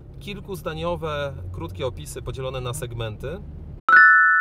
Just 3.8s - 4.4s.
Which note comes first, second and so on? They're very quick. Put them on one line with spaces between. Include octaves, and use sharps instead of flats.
E6 F#6 A6